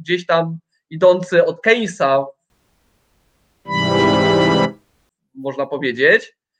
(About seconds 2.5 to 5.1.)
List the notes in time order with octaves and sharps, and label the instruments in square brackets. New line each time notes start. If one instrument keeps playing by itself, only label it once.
[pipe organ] G#2 C3 E3 G3 B5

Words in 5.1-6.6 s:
można powiedzieć,